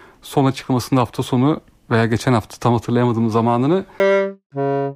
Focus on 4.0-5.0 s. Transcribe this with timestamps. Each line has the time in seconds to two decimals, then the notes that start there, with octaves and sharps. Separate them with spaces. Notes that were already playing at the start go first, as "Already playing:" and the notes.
Already playing: G3
4.55 C#3